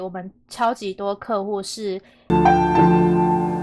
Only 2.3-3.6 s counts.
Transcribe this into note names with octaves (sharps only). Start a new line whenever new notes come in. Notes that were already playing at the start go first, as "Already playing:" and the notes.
Already playing: D2 D3 F3 A5
G5
D3 F3 A5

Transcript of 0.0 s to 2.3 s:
我们超级多客户是，